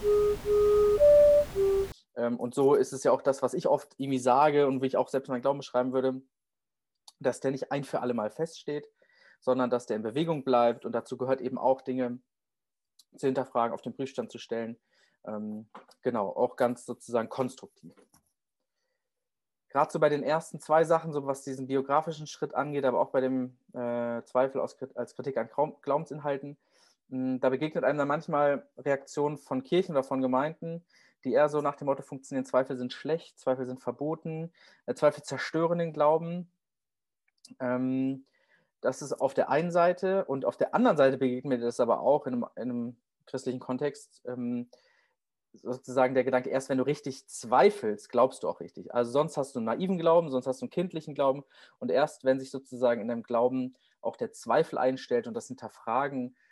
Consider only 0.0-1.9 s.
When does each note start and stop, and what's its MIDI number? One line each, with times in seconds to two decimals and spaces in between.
0.03 0.32 68
0.46 0.99 68
0.99 1.39 74
1.56 1.81 67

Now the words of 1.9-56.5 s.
Ähm, und so ist es ja auch das, was ich oft irgendwie sage und wie ich auch selbst meinen Glauben beschreiben würde, dass der nicht ein für alle Mal feststeht, sondern dass der in Bewegung bleibt. Und dazu gehört eben auch Dinge zu hinterfragen, auf den Prüfstand zu stellen. Ähm, genau, auch ganz sozusagen konstruktiv gerade so bei den ersten zwei Sachen, so was diesen biografischen Schritt angeht, aber auch bei dem äh, Zweifel aus, als Kritik an Glaubensinhalten, mh, hm, da begegnet einem dann manchmal Reaktionen von Kirchen oder von Gemeinden, die eher so nach dem Motto funktionieren, Zweifel sind schlecht, Zweifel sind verboten, äh, Zweifel zerstören den Glauben. Ähm, das ist auf der einen Seite und auf der anderen Seite begegnet mir das aber auch in einem, in einem christlichen Kontext. Ähm, sozusagen der Gedanke, erst wenn du richtig zweifelst, glaubst du auch richtig. Also sonst hast du einen naiven Glauben, sonst hast du einen kindlichen Glauben und erst wenn sich sozusagen in deinem Glauben auch der Zweifel einstellt und das Hinterfragen,